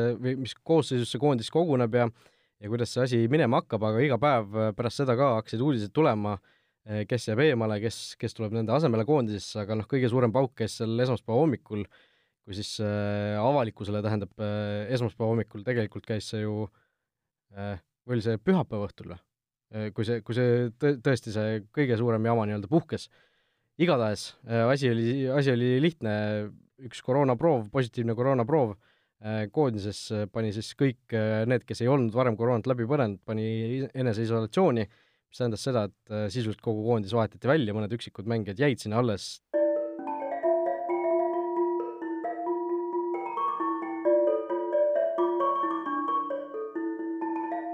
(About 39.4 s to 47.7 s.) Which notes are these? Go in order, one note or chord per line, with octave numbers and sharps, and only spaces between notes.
E4 D5
A#4
C#4
A5
C#5 G5
F5
F4 E5
C#5 F5
F4 G5
E5
F4
F5
F4
F4
A#4
E4
A#4 F5
F4
F4
F4
A#4 G5
A#5
A#4 C#6
D6
E4 C#6
E4 G5
F4 D5
A4 C#5
F4 C#5
C#5 D5
C#5 E5
F4 D6
C#5 C#6
C#6
E4
D6
D4 C#6
C#6
A#4 C#6
C#5
A4
E4
E4
E4 A5
A5
E4
F5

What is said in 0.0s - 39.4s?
või mis koosseisus see koondis koguneb ja ja kuidas see asi minema hakkab, aga iga päev pärast seda ka hakkasid uudised tulema, kes jääb eemale, kes, kes tuleb nende asemele koondisesse, aga noh, kõige suurem pauk käis seal esmaspäeva hommikul, kui siis äh, avalikkusele, tähendab äh, esmaspäeva hommikul tegelikult käis see ju äh,, või oli see pühapäeva õhtul või? kui see, kui see tõ-, tõesti see kõige suurem jama nii-öelda puhkes igatahes äh, asi oli, asi oli lihtne, üks koroonaproov, positiivne koroonaproov, äh, koondises äh, pani siis kõik need, kes ei olnud varem koroonat läbi põdenud, pani eneseisolatsiooni, mis tähendas seda, et sisuliselt kogu koondis vahetati välja, mõned üksikud mängijad jäid sinna alles,